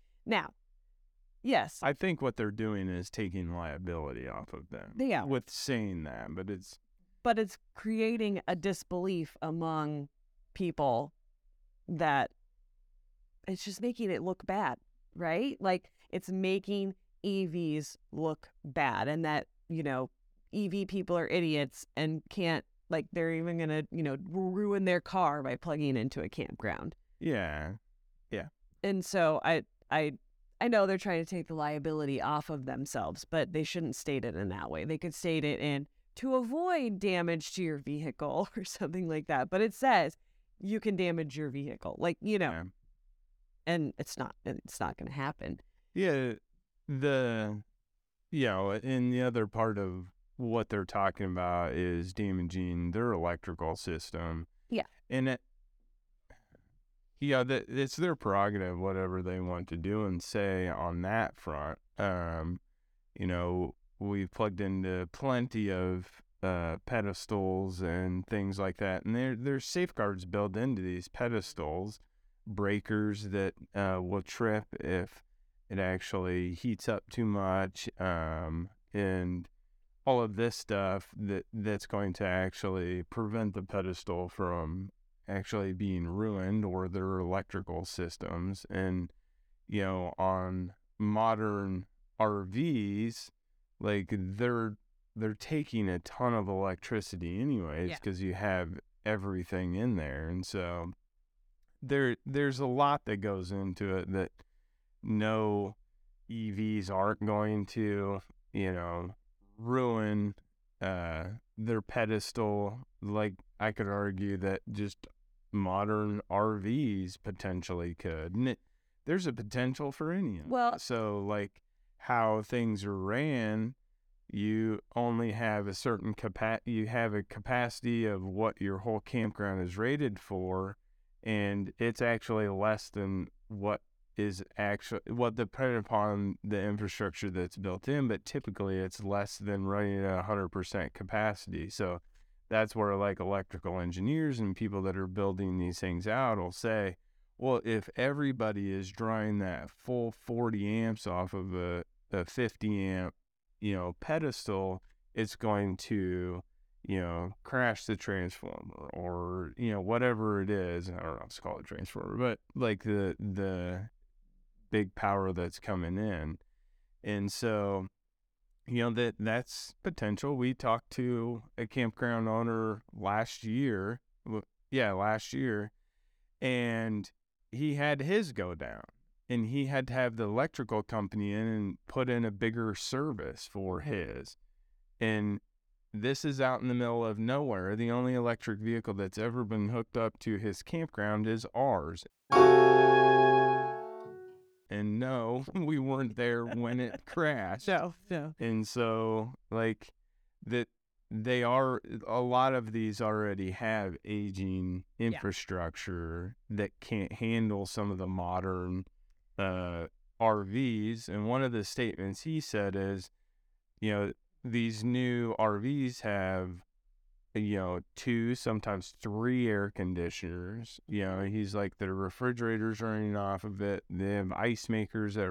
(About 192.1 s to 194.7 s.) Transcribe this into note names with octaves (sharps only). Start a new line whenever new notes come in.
C3 A3 F#4 F5 G#5 C#6